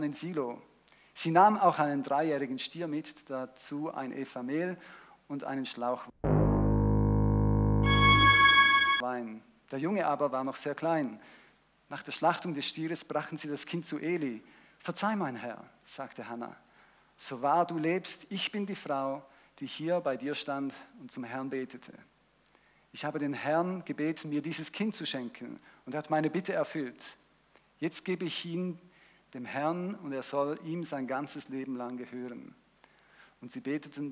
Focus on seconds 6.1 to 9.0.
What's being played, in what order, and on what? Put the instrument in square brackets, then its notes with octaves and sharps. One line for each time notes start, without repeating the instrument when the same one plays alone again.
[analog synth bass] G#1
[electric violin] C#6 G#6